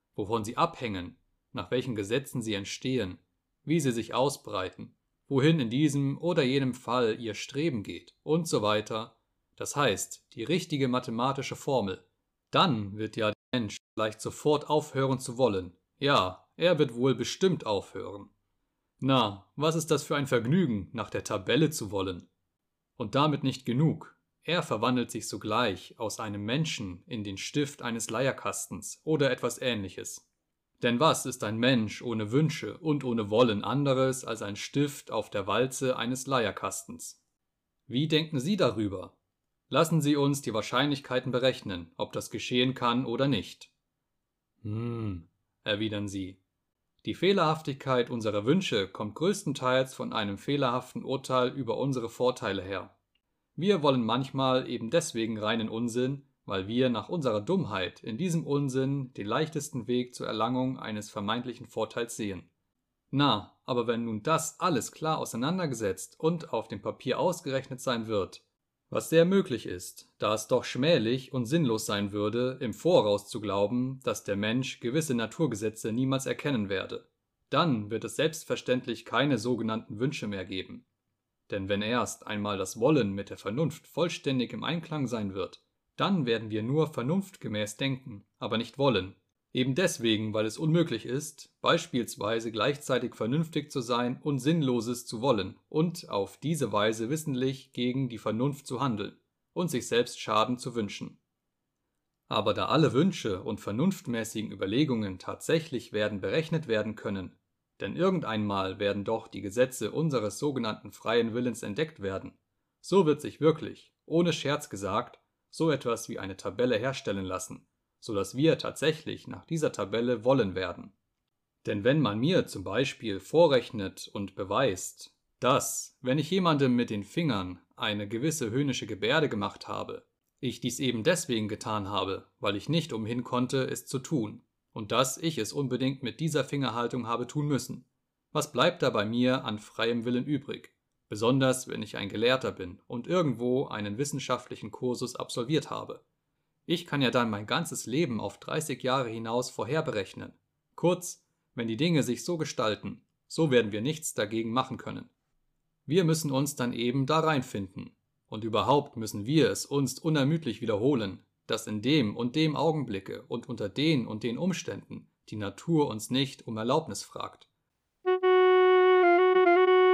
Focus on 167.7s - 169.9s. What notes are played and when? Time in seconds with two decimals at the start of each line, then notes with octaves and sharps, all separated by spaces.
168.07 F#4
168.23 F#4
169.03 F4
169.18 F#4
169.35 F#4
169.45 F4
169.56 F#4
169.67 F#4